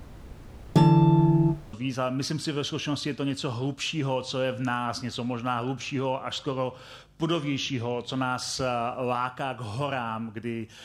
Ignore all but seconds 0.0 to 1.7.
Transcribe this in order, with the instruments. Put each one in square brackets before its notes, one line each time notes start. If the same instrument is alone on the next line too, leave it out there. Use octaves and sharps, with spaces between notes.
[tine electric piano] D3 [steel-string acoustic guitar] E3 A5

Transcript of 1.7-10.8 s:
víc, ale myslím si ve skutečnosti je to něco hlubšího, co je v nás, něco možná hlubšího, až skoro pudovějšího, co nás uh, láká k horám, kdy